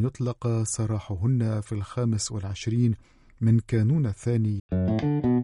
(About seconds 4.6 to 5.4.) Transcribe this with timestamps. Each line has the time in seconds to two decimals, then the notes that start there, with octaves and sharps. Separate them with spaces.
4.72 F#2
4.88 A2
5.02 D3
5.24 B2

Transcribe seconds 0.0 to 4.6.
يطلق سراحهن في الخامس والعشرين من كانون الثاني